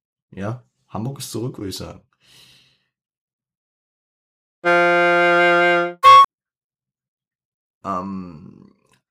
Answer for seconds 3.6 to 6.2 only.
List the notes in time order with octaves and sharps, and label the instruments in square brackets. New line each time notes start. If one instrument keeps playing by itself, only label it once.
[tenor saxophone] F3
[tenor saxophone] C5 [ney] C#6